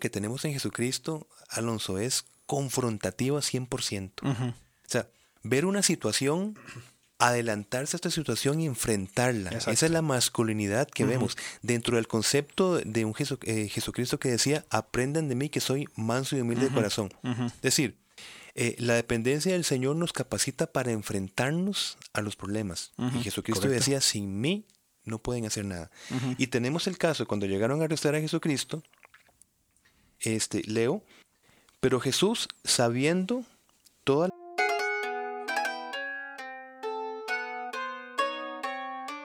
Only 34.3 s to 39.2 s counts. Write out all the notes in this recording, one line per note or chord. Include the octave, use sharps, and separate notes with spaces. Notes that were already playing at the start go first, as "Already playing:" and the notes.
Already playing: F4
G#4 F#5
F5
F#5
B3
E4 G5
G#5
G5
C#4
C4
A4
B3 F#5
B3 C5
D#4 C#5
C4 C#5
D4